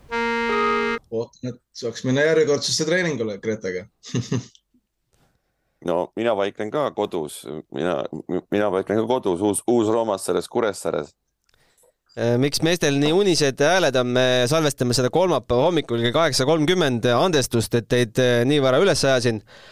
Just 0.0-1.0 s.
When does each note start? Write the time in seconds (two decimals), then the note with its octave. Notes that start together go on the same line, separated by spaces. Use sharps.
0.11 A#3
0.49 G#4 D#6